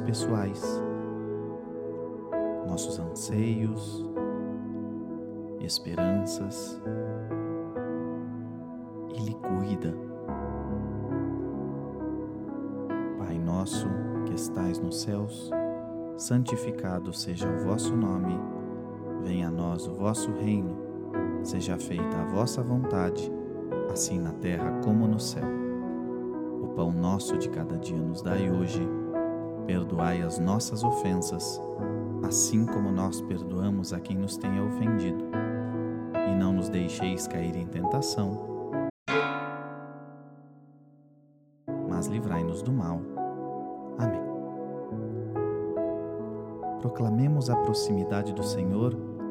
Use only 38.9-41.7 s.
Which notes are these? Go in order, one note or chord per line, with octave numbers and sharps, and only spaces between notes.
D3 B3 C#4 F4